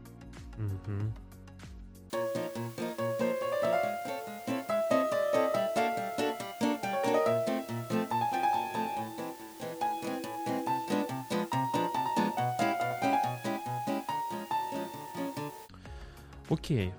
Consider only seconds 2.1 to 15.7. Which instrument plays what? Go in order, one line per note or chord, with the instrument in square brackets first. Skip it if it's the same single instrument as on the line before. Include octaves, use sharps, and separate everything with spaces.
[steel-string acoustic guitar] A#2 [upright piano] C#5
[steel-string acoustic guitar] F3 A#3 D#4
A#2
F3 A#3 D#4
[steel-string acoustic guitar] A#2 [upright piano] C#5
[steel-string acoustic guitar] F3 A#3 D#4 [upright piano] C5
[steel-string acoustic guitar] A#2 [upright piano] C#5
[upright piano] D5
[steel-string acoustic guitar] F3 A#3 D#4 [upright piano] E5
[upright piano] F5
[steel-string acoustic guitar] G#3
C4 E4 A4 C#5
G#3
C4 E4 A4 C#5
[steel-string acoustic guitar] G#3 [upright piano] E5
[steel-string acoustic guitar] C4 E4 A4 C#5 [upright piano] D#5
[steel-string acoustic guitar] G#3 [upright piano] D5
[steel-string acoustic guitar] C4 E4 A4 C#5 [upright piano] D#5
[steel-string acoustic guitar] G3 [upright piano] E5
[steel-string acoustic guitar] A#3 D4 F#4 A4 [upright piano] F5
[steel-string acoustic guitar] G3
A#3 D4 F#4 A4
G3
A#3 D4 F#4 A4
[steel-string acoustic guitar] G3 [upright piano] G5
[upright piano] C#5
[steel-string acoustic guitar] A#3 D4 F#4 A4 [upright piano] A#4
[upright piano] D#5
[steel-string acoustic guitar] A#2 [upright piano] E5
[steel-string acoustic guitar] F3 A3 C4
A#2
F3 A3 C4
[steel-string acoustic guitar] A#2 [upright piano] A5
[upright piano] G#5
[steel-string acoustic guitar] F3 A3 C4 [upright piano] G5
[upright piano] G#5
[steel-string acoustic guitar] A#2 [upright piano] A5
[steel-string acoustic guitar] F3 A3 C4 [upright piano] A5
[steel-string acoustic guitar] A2
E3 G#3 C4
A2
E3 G#3 C4
[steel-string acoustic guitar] A2 [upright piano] G#5
[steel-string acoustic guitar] E3 G#3 C4
A2
E3 G#3 C4
[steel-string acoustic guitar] C3 [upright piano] A5
[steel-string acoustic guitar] F3 G#3 B3 D4
C3
F3 G#3 B3 D4
[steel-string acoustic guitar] C3 [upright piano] A#5
[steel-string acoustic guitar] F3 G#3 B3 D4 [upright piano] A#5
[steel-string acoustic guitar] C3 [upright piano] A5
[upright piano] A#5
[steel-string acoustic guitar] F3 G#3 B3 D4 [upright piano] A5
[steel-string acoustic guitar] B2 [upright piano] F#5
[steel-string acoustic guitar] G#3 C#4 E4 G4 [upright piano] F5
[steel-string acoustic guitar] B2 [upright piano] F5
[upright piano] F5
[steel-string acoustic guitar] G#3 C#4 E4 G4 [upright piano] G5
[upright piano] G#5
[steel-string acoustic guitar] B2
G#3 C#4 E4 G4
B2
G#3 C#4 E4 G4
[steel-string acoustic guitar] D3 [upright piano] A#5
[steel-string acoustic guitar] F3 G#3 C#4
[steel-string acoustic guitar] D3 [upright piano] A5
[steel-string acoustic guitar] F3 G#3 C#4
D3
F3 G#3 C#4
D3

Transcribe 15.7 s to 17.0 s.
Окей.